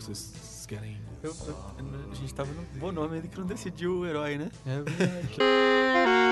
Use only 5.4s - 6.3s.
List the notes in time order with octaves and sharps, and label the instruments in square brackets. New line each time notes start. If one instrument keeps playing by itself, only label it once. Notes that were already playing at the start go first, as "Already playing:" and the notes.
Already playing: [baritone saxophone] C4 [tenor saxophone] G#4
[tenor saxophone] F4
[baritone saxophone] A#3 [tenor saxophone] F#4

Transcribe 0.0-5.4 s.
vocês querem? Eu- eu- a gente tava no bom nome ainda que não decidiu o herói, né? é verdade. Que